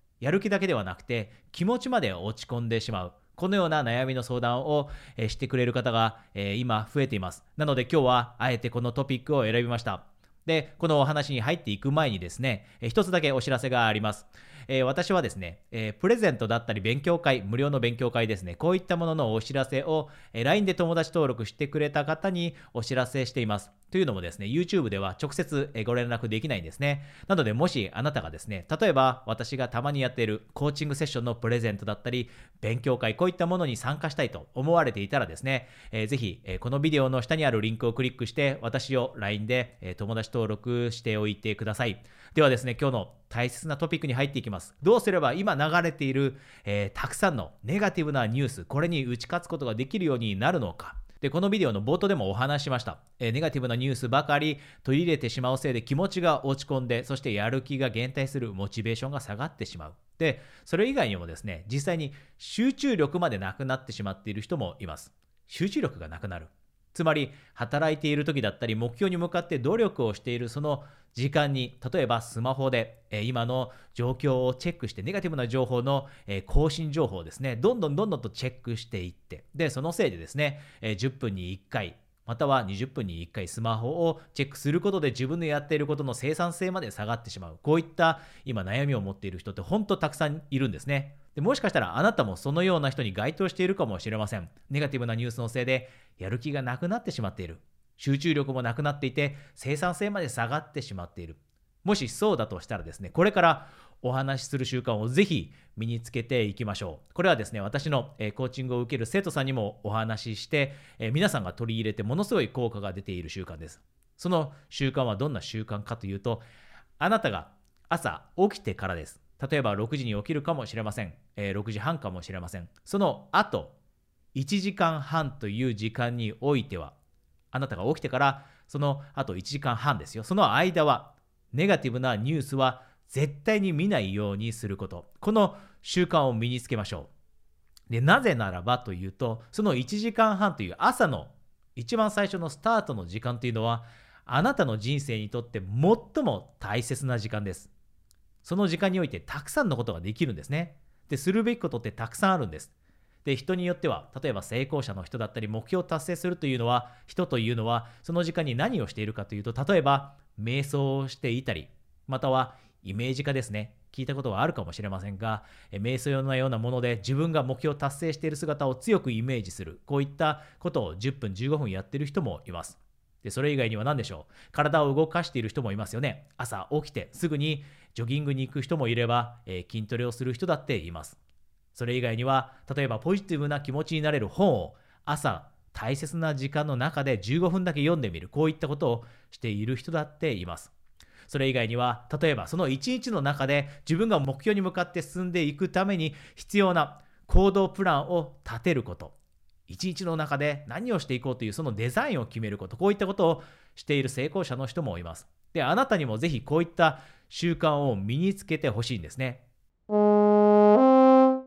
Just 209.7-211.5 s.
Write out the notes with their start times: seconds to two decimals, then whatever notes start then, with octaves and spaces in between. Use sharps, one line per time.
209.91 G#3
210.77 C4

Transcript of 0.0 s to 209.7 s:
やる気だけではなくて、気持ちまで落ち込んでしまう。このような悩みの相談を、してくれる方が、今増えています。なので今日はあえてこのトピックを選びました。で、このお話に入っていく前にですね、一つだけお知らせがあります。えー、私はですね、えー、プレゼントだったり勉強会、無料の勉強会ですね、こういったもののお知らせを、えー、LINE で友達登録してくれた方にお知らせしています。というのもですね、YouTube では直接ご連絡できないんですね。なので、もしあなたがですね、例えば私がたまにやっているコーチングセッションのプレゼントだったり、勉強会、こういったものに参加したいと思われていたらですね、えー、ぜひ、え、このビデオの下にあるリンクをクリックして、私を LINE で、え、友達登録しておいてください。ではですね、今日の大切なトピックに入っていきます。どうすれば今流れている、えー、たくさんのネガティブなニュース、これに打ち勝つことができるようになるのか。で、このビデオの冒頭でもお話しました。えー、ネガティブなニュースばかり取り入れてしまうせいで気持ちが落ち込んで、そしてやる気が減退するモチベーションが下がってしまう。で、それ以外にもですね、実際に集中力までなくなってしまっている人もいます。集中力がなくなる。つまり、働いている時だったり、目標に向かって努力をしているその時間に、例えばスマホで、え今の状況をチェックして、ネガティブな情報の、え更新情報をですね、どんどんどんどんとチェックしていって、で、そのせいでですね、え10分に1回、または20分に1回スマホをチェックすることで自分のやっていることの生産性まで下がってしまう。こういった今悩みを持っている人って本当たくさんいるんですね。でもしかしたらあなたもそのような人に該当しているかもしれません。ネガティブなニュースのせいでやる気がなくなってしまっている。集中力もなくなっていて生産性まで下がってしまっている。もしそうだとしたらですね、これからお話しする習慣をぜひ身につけていきましょう。これはですね、私の、コーチングを受ける生徒さんにもお話しして、皆さんが取り入れてものすごい効果が出ている習慣です。その習慣はどんな習慣かというと、あなたが朝起きてからです。例えば6時に起きるかもしれません。えー、6時半かもしれません。その後、1時間半という時間においては、あなたが起きてから、その後1時間半ですよ。その間は、ネガティブなニュースは絶対に見ないようにすること。この習慣を身につけましょう。で、なぜならばというと、その1時間半という朝の 一番最初のスタートの時間というのは、あなたの人生にとって最も大切な時間です。その時間においてたくさんのことができるんですね。で、するべきことってたくさんあるんです。で、人によっては、例えば成功者の人だったり、目標を達成するというのは、人というのは、その時間に何をしているかというと、例えば、瞑想をしていたり、またはイメージ化ですね。聞いたことはあるかもしれませんが、瞑想のようなもので自分が目標を達成している姿を強くイメージする。こういったことを10分、15分やってる人もいます。で、それ以外には何でしょう？体を動かしている人もいますよね。朝起きてすぐにジョギングに行く人もいれば、えー、筋トレをする人だっています。それ以外には、例えばポジティブな気持ちになれる本を 朝大切な時間の中で15分だけ読んでみる。こういったことをしている人だっています。それ以外には、例えばその一日の中で自分が目標に向かって進んでいくために必要な行動プランを立てること。一日の中で何をしていこうというそのデザインを決めること。こういったことをしている成功者の人もいます。で、あなたにもぜひこういった習慣を身につけてほしいんですね。